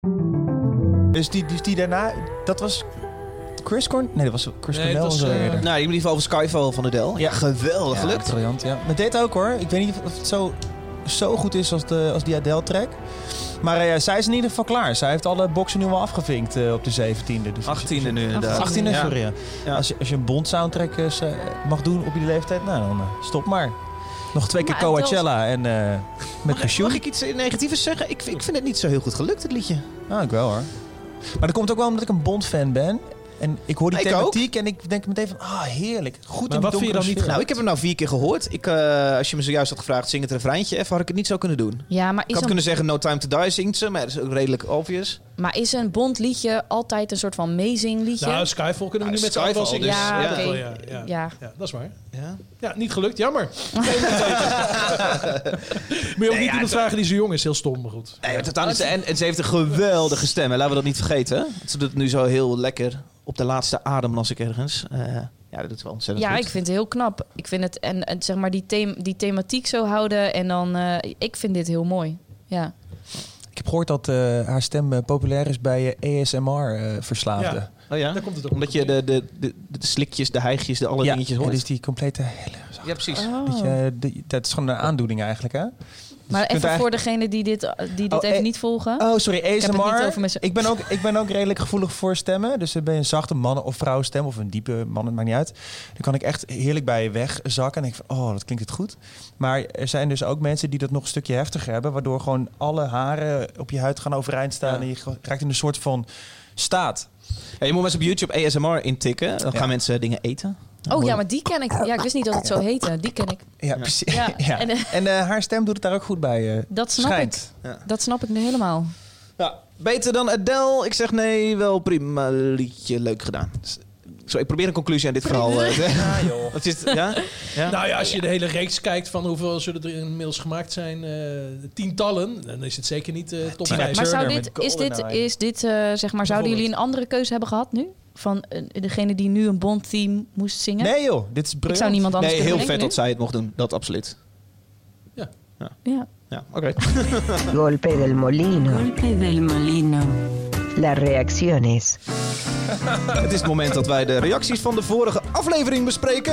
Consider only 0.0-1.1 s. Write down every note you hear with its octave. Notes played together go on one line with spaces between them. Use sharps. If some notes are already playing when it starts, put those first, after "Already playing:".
F#3 G3
A2 E3
D3 E4
D3 C4
C3 A3
B2
F#2 E3
E4